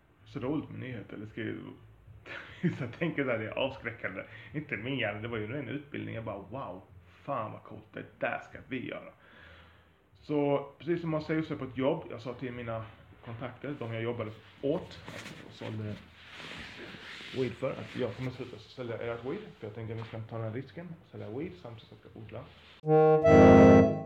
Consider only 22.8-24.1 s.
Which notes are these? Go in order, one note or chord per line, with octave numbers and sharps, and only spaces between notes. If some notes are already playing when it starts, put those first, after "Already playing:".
D#3
F2 G#2 D#3 E5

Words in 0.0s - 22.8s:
så roligt med nyheter, eller skrev så jag tänker att det är avskräckande. Inte min hjärna, det var ju en utbildning. Jag bara wow, fan vad coolt, det där ska vi göra. Så precis som man säger sig på ett jobb, jag sa till mina kontakter, de jag jobbade åt och sålde weed för, att jag kommer sluta sälja ert weed, för jag tänker att vi ska ta den här risken, sälja weed samtidigt som jag ska odla.